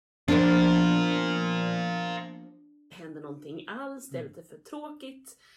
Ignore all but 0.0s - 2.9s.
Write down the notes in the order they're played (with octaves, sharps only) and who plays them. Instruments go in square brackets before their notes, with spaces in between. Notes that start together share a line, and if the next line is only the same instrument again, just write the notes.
[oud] F3 A#3 B3 [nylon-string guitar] D4 [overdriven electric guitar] F4 A#4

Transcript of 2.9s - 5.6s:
händer någonting alls, det är lite för tråkigt.